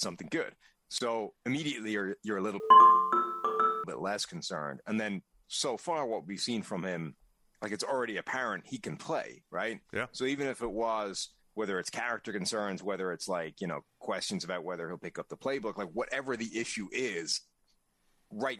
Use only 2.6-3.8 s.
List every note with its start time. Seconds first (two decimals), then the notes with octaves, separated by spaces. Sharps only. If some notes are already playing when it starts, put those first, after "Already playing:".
Already playing: A4
2.70 C6
2.80 F4 D6
3.12 F4 E6
3.44 A4 D6
3.60 E6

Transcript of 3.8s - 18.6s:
bit less concerned. And then so far what we've seen from him, like it's already apparent he can play, right? Yeah. So even if it was whether it's character concerns, whether it's like, you know, questions about whether he'll pick up the playbook, like whatever the issue is, right